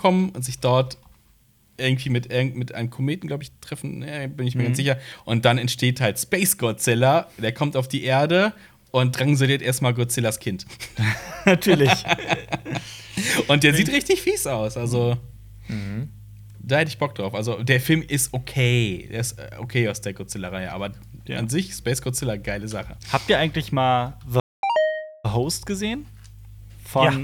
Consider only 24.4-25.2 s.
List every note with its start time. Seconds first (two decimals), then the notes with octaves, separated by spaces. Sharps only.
24.63 G5
24.70 A#5
24.76 D#5